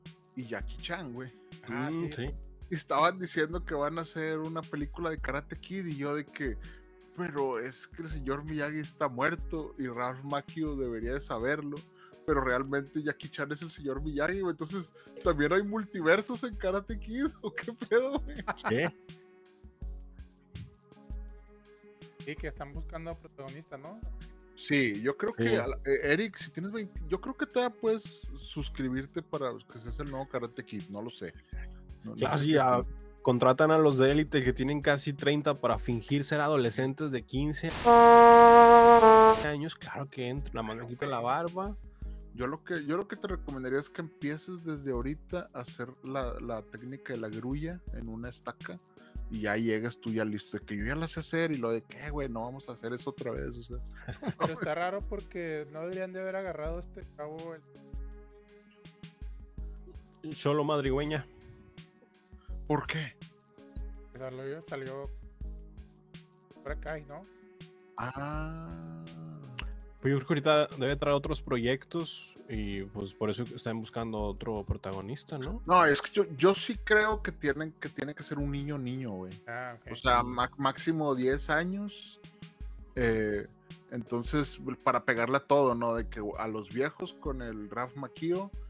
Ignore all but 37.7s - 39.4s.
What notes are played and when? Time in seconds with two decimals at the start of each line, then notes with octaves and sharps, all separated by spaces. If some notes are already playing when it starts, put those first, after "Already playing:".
37.87 A#3
39.01 A3